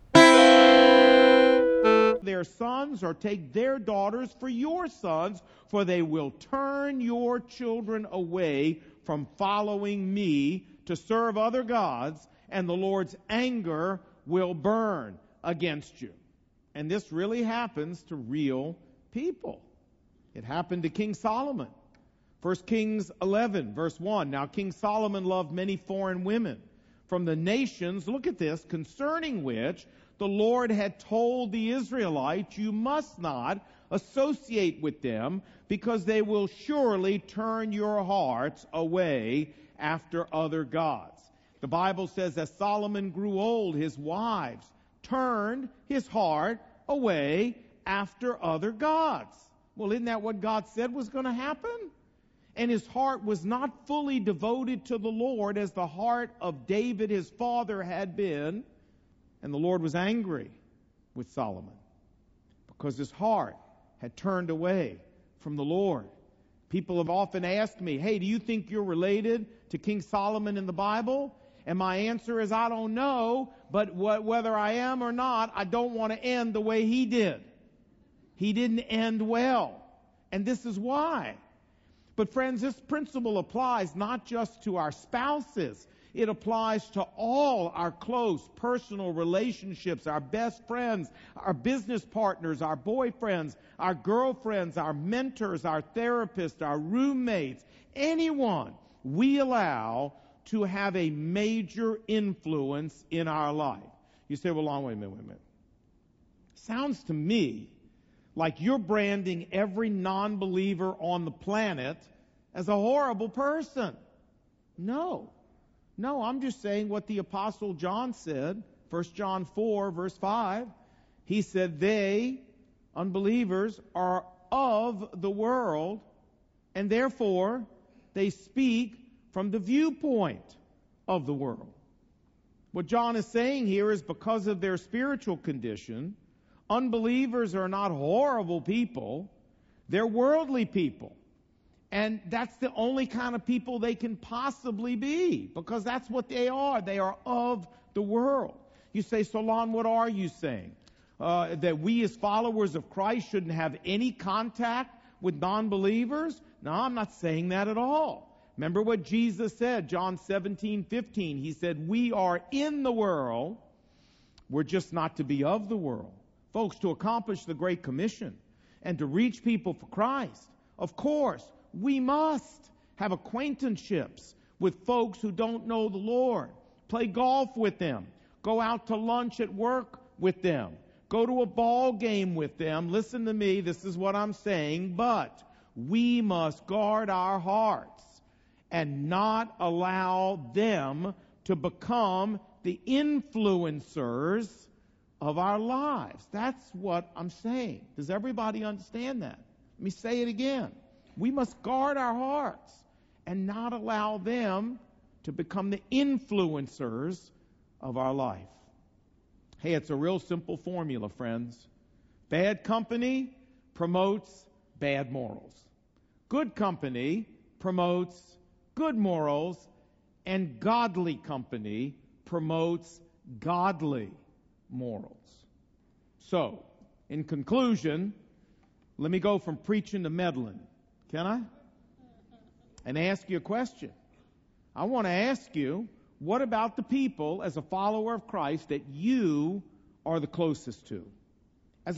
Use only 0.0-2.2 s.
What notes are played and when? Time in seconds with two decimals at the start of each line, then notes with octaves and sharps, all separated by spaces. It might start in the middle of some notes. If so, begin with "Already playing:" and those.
0.15 C4 E4
0.34 B4 F5
1.84 A3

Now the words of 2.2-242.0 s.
their sons or take their daughters for your sons, for they will turn your children away from following me to serve other gods, and the Lord's anger will burn against you. And this really happens to real people. It happened to King Solomon. 1 Kings 11 verse 1. Now King Solomon loved many foreign women from the nations, look at this, concerning which the Lord had told the Israelites, you must not associate with them because they will surely turn your hearts away after other gods. The Bible says as Solomon grew old, his wives turned his heart away after other gods. Well, isn't that what God said was going to happen? And his heart was not fully devoted to the Lord as the heart of David, his father, had been. And the Lord was angry with Solomon because his heart had turned away from the Lord. People have often asked me, hey, do you think you're related to King Solomon in the Bible? And my answer is, I don't know, but whether I am or not, I don't want to end the way he did. He didn't end well. And this is why. But friends, this principle applies not just to our spouses. It applies to all our close personal relationships, our best friends, our business partners, our boyfriends, our girlfriends, our mentors, our therapists, our roommates, anyone we allow to have a major influence in our life. You say, well, Lon, wait a minute, wait a minute. Sounds to me like you're branding every non-believer on the planet as a horrible person. No. No, I'm just saying what the apostle John said, 1 John 4 verse 5. He said, they, unbelievers, are of the world, and therefore they speak from the viewpoint of the world. What John is saying here is because of their spiritual condition, unbelievers are not horrible people, they're worldly people. And that's the only kind of people they can possibly be, because that's what they are. They are of the world. You say, Solon, what are you saying? Uh, that we as followers of Christ shouldn't have any contact with non-believers? No, I'm not saying that at all. Remember what Jesus said, John 17, 15. He said, we are in the world. We're just not to be of the world. Folks, to accomplish the Great Commission and to reach people for Christ, of course, we must have acquaintanceships with folks who don't know the Lord. Play golf with them. Go out to lunch at work with them. Go to a ball game with them. Listen to me. This is what I'm saying. But we must guard our hearts and not allow them to become the influencers of our lives. That's what I'm saying. Does everybody understand that? Let me say it again. We must guard our hearts and not allow them to become the influencers of our life. Hey, it's a real simple formula, friends. Bad company promotes bad morals. Good company promotes good morals, and godly company promotes godly morals. So, in conclusion, let me go from preaching to meddling. Can I? And ask you a question. I want to ask you, what about the people as a follower of Christ that you are the closest to? As